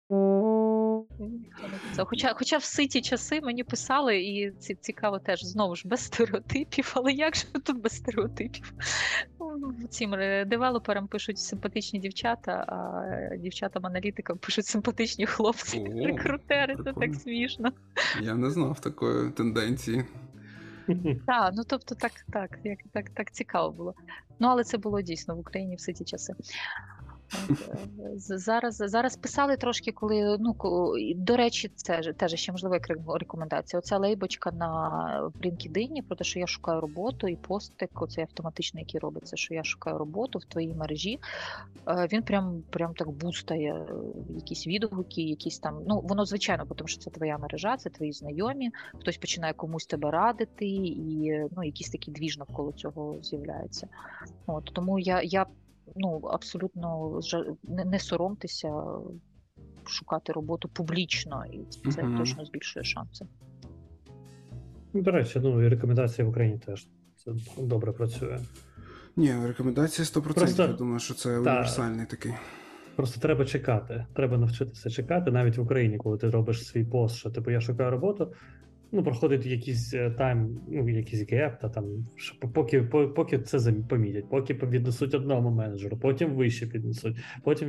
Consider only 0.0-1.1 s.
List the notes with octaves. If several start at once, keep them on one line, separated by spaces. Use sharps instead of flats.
G3
A3